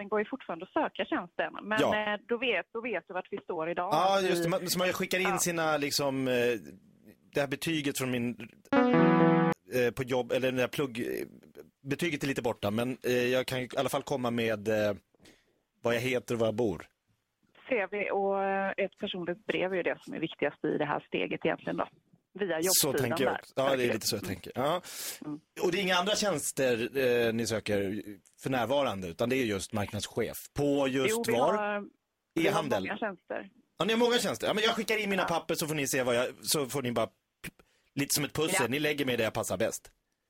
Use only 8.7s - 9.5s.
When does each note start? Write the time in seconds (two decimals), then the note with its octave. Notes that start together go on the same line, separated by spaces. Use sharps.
8.73 C#4
8.76 B3
8.93 E3
8.99 F#3
9.20 E3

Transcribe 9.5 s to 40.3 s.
eh, på jobb, eller den där plugg, betyget är lite borta, men eh, jag kan i alla fall komma med eh, vad jag heter och var jag bor. CV och eh, ett personligt brev är ju det som är viktigast i det här steget egentligen då. Via Så jobbsidan tänker jag där. också. Ja, det är lite så jag du. tänker. Ja. Och det är inga andra tjänster eh, ni söker för närvarande, utan det är just marknadschef. På just Jo, vi var? har, vi har E-handel? många tjänster. Ja, ni har många tjänster. Ja, men jag skickar in mina papper så får ni se vad jag, så får ni bara, lite som ett pussel, Ja. ni lägger mig där jag passar bäst.